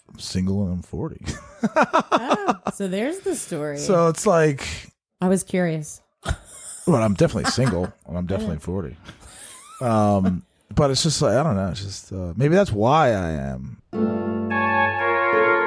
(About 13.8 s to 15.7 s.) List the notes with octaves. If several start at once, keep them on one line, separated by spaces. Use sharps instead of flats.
G2 A3 F4
C#5 G#5 A5
F4 A#4 C#5
A4